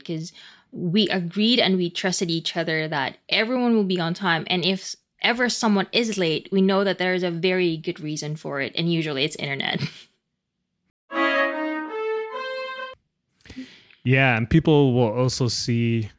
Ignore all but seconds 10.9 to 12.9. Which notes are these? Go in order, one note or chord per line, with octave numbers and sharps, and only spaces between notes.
C#4 E4 C#5 D#5 F5
D#4
A4
C5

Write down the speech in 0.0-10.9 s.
because we agreed and we trusted each other that everyone will be on time, and if ever someone is late, we know that there is a very good reason for it, and usually it's internet.